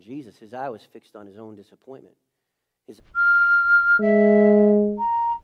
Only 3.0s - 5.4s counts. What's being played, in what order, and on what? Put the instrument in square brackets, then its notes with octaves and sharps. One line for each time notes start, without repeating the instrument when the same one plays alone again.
[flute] F6
[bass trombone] G#3 [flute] E5
[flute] A#5